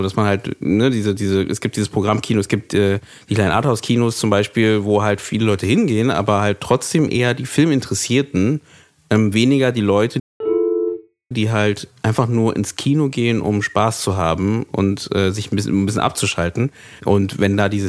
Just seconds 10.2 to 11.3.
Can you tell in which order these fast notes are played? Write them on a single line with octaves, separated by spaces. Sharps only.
A4 G#4 E4 F4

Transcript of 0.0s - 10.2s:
dass man halt ne, diese diese es gibt dieses Programmkino, es gibt äh, die kleinen Arthouse-Kinos zum Beispiel, wo halt viele Leute hingehen, aber halt trotzdem eher die Filminteressierten ähm, weniger die Leute,